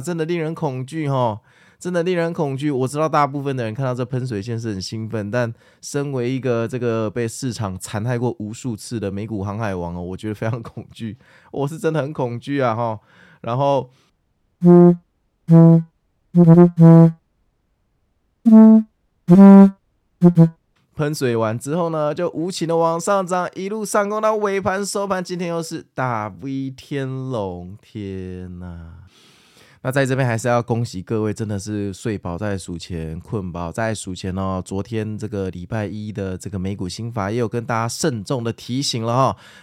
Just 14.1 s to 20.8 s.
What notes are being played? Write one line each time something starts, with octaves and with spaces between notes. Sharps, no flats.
F3
E3
F3
E3
F3
E3
A#3
A3
F3
G3
F3
E3